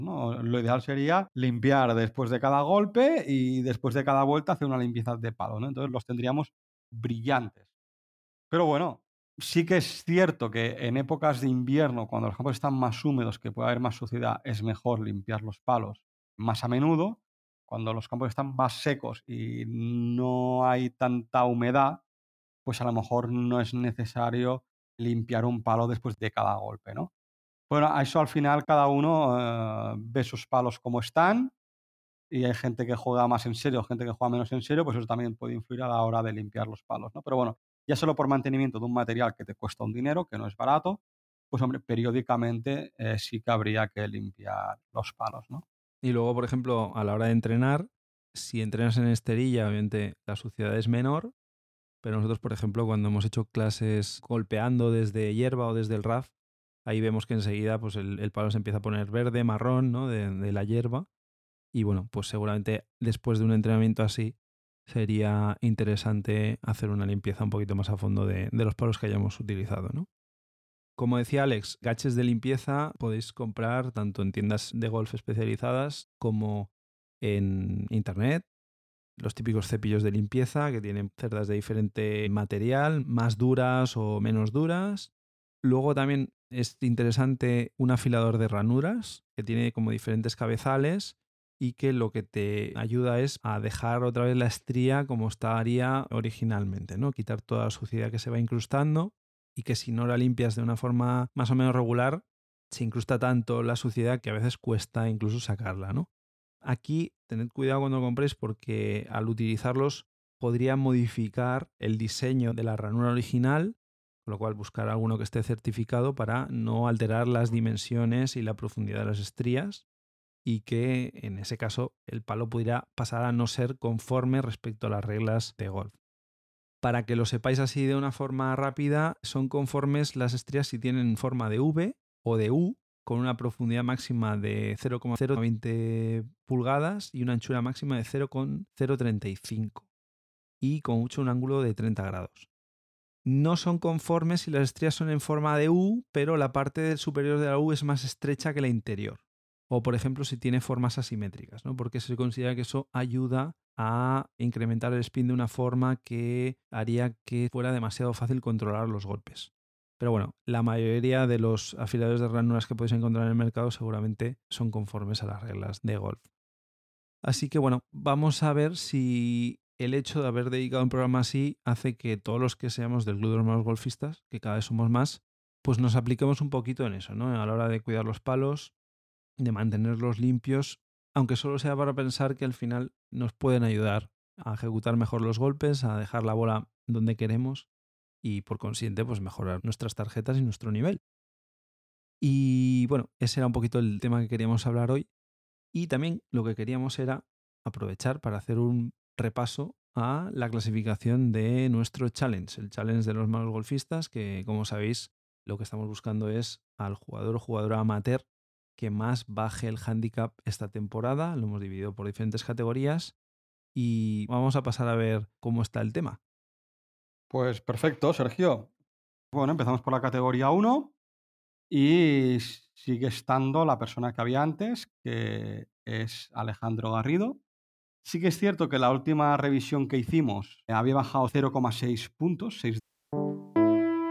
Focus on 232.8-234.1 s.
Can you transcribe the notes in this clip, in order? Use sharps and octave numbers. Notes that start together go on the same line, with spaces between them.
D3 G3
A2 E4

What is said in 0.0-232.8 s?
¿no? Lo ideal sería limpiar después de cada golpe y después de cada vuelta hacer una limpieza de palo. ¿no? Entonces los tendríamos brillantes. Pero bueno, sí que es cierto que en épocas de invierno, cuando los campos están más húmedos, que puede haber más suciedad, es mejor limpiar los palos más a menudo. Cuando los campos están más secos y no hay tanta humedad, pues a lo mejor no es necesario limpiar un palo después de cada golpe, ¿no? Bueno, a eso al final cada uno eh, ve sus palos como están y hay gente que juega más en serio, gente que juega menos en serio, pues eso también puede influir a la hora de limpiar los palos, ¿no? Pero bueno, ya solo por mantenimiento de un material que te cuesta un dinero, que no es barato, pues hombre, periódicamente eh, sí que habría que limpiar los palos, ¿no? Y luego, por ejemplo, a la hora de entrenar, si entrenas en esterilla, obviamente la suciedad es menor, pero nosotros, por ejemplo, cuando hemos hecho clases golpeando desde hierba o desde el RAF, ahí vemos que enseguida pues el, palo se empieza a poner verde, marrón, ¿no? De, de, la hierba. Y bueno, pues seguramente después de un entrenamiento así, sería interesante hacer una limpieza un poquito más a fondo de, los palos que hayamos utilizado, ¿no? Como decía Alex, gaches de limpieza podéis comprar tanto en tiendas de golf especializadas como en internet. Los típicos cepillos de limpieza que tienen cerdas de diferente material, más duras o menos duras. Luego también es interesante un afilador de ranuras que tiene como diferentes cabezales y que lo que te ayuda es a dejar otra vez la estría como estaría originalmente, ¿no? Quitar toda la suciedad que se va incrustando y que si no la limpias de una forma más o menos regular, se incrusta tanto la suciedad que a veces cuesta incluso sacarla, ¿no? Aquí tened cuidado cuando compréis porque al utilizarlos podría modificar el diseño de la ranura original, con lo cual buscar alguno que esté certificado para no alterar las dimensiones y la profundidad de las estrías y que en ese caso el palo pudiera pasar a no ser conforme respecto a las reglas de golf. Para que lo sepáis así de una forma rápida, son conformes las estrías si tienen forma de V o de U, con una profundidad máxima de 0,020 pulgadas y una anchura máxima de 0,035 y con mucho un ángulo de 30 grados. no son conformes si las estrellas son en forma de U, pero la parte superior de la U es más estrecha que la interior. O, por ejemplo, si tiene formas asimétricas, ¿no? porque se considera que eso ayuda a incrementar el spin de una forma que haría que fuera demasiado fácil controlar los golpes. Pero bueno, la mayoría de los afiladores de ranuras que podéis encontrar en el mercado seguramente son conformes a las reglas de golf. Así que bueno, vamos a ver si el hecho de haber dedicado un programa así hace que todos los que seamos del club de los golfistas, que cada vez somos más, pues nos apliquemos un poquito en eso, ¿no? A la hora de cuidar los palos, de mantenerlos limpios, aunque solo sea para pensar que al final nos pueden ayudar a ejecutar mejor los golpes, a dejar la bola donde queremos y por consiguiente pues mejorar nuestras tarjetas y nuestro nivel. Y bueno, ese era un poquito el tema que queríamos hablar hoy. Y también lo que queríamos era aprovechar para hacer un repaso a la clasificación de nuestro challenge, el challenge de los malos golfistas, que como sabéis lo que estamos buscando es al jugador o jugadora amateur que más baje el handicap esta temporada. Lo hemos dividido por diferentes categorías y vamos a pasar a ver cómo está el tema. Pues perfecto, Sergio. Bueno, empezamos por la categoría 1 y sigue estando la persona que había antes, que es Alejandro Garrido. Sí que es cierto que la última revisión que hicimos había bajado 0,6 puntos, 6